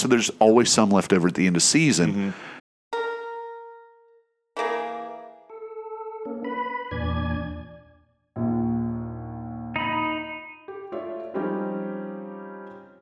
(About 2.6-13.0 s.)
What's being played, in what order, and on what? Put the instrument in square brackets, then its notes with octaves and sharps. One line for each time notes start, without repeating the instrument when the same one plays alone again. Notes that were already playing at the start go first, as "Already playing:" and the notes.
[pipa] A#4
E3 A3 A#3 G#4
[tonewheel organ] A4
A#3 C#4
B4 B5
E2 A#2 D4 D5 G#5 G#6
[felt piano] A#1 D#2
[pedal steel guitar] D#4 B5
[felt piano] G4
A3 F4 C#5 D5 E5
F3 G3 C4 C#4 D#4 G4